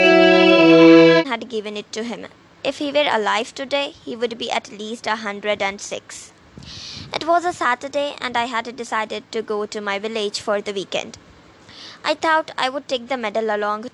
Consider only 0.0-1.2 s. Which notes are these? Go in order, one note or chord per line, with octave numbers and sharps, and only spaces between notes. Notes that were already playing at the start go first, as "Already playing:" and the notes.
Already playing: F#3 E4
E3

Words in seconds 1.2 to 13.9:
had given it to him. If he were alive today, he would be at least a hundred and six. It was a Saturday and I had decided to go to my village for the weekend. I thought I would take the medal along